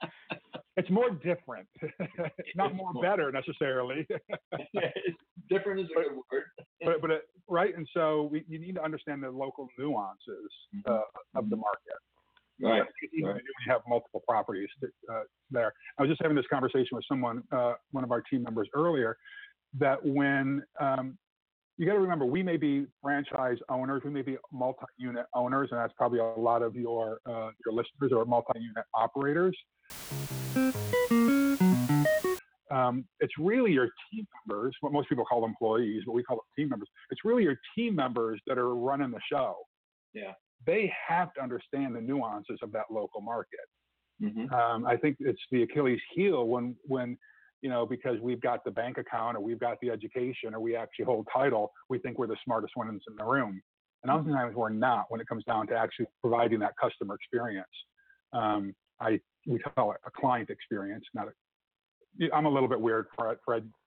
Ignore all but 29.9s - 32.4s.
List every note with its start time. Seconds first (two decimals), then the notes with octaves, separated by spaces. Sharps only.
30.11 C#2
30.30 C2
30.56 C4
30.75 G#2
30.93 B4
31.11 A#3
31.28 C#4
31.60 F#3
31.72 B2
31.89 D3
32.05 D#5
32.24 F#4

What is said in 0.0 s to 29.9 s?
It's more different, not more, more, better necessarily. yeah, different is a good word. but but it, right, and so we, you need to understand the local nuances uh, mm-hmm. of the market. Right. Right. when you have multiple properties uh, there. I was just having this conversation with someone, uh, one of our team members earlier, that when um, you got to remember, we may be franchise owners, we may be multi-unit owners, and that's probably a lot of your uh, your listeners or multi-unit operators.